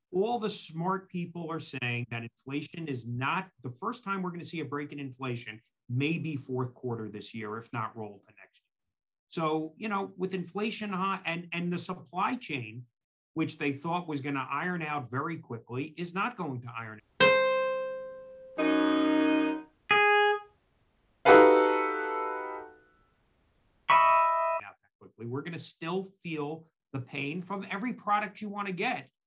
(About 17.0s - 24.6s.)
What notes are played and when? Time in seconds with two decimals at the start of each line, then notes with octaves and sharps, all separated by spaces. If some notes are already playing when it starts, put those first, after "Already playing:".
17.20 C5
18.57 F#2 D#4
19.91 G#4
21.25 D#4 F#4 G4 A4 B4 F5
23.90 D#5 E5 B5 C#6